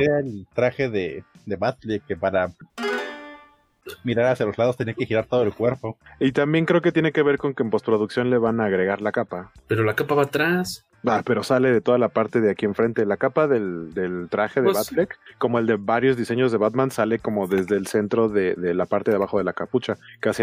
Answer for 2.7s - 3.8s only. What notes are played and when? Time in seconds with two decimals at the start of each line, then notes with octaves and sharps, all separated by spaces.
2.78 A#3
2.83 G#4
2.88 B3
2.93 F#4
2.98 D4